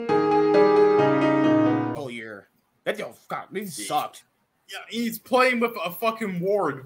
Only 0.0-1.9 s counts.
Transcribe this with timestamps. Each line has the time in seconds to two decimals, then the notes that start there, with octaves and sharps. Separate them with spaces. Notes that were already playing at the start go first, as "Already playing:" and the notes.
Already playing: A#3
0.09 D#3 G#4
0.31 G#4
0.54 G3 G#4
0.76 G#4
0.98 C#3 D#4
1.21 D#4
1.44 A#2 D#4
1.66 B3